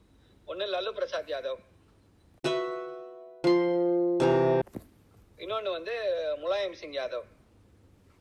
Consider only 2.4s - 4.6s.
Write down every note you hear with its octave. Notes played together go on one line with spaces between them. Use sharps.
F#4 B4 E5
F3 C6
C3 E3 A#5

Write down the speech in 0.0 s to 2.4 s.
ஒன்னு லல்லு பிரசாத் யாதவ்.